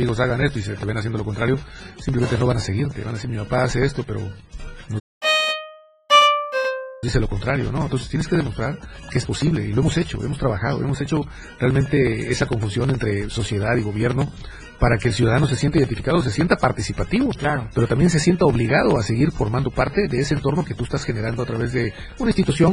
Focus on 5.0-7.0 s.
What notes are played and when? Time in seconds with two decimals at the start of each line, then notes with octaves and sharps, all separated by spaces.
5.23 D#5
6.10 D5
6.53 C5